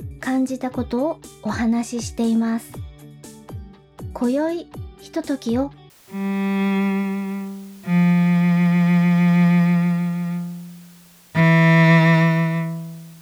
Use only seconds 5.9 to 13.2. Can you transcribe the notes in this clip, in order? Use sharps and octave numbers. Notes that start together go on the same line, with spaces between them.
G3
F3
E3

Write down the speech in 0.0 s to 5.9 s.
感じたことをお話ししています。今宵ひとときを